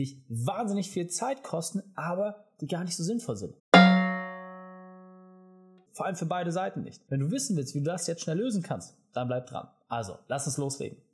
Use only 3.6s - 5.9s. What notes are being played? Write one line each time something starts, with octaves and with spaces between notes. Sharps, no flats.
F#3 F5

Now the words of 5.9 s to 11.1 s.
Vor allem für beide Seiten nicht. Wenn du wissen willst, wie du das jetzt schnell lösen kannst, dann bleib dran. Also, lass uns loslegen.